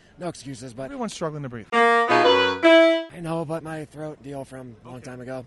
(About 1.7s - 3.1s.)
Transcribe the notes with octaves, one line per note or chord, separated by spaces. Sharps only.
A#3
B2 B3 D#4 F4 G#4
F#2 B4
E4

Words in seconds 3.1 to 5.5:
I know, but my throat deal from a long time ago.